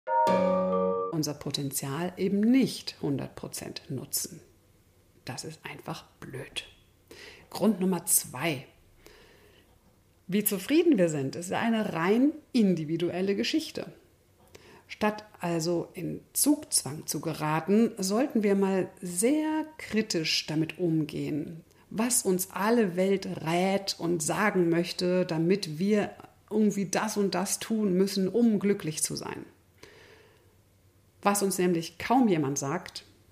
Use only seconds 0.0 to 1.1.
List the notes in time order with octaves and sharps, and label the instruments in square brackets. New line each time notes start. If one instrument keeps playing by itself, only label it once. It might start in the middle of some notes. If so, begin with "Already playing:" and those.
[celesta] C5 D#5 A#5
[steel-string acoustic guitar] F#2 [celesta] D6
[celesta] A#4 D6